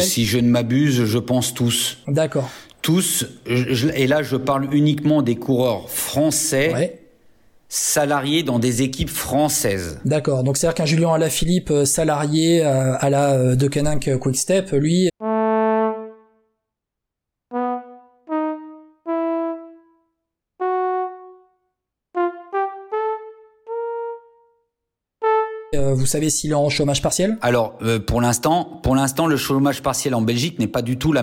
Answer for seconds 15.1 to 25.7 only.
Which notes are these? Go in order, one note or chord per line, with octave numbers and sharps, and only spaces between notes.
A3
B3
D#4
E4
F#4
F4
G4
A4
A#4
A4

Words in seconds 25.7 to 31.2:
vous savez s'il est en chômage partiel? Alors pour l'instant, pour l'instant, le chômage partiel en Belgique n'est pas du tout la